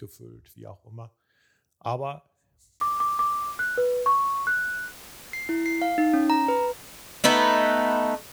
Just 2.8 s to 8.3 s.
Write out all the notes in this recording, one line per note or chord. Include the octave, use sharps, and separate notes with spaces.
D6
D6
D6
F#6
B4
C#6
F#6
C7
E4
C7
F5
D#4
C#4
A#5
B4
A3 B3 D#4 B4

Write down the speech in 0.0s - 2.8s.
gefüllt, wie auch immer. Aber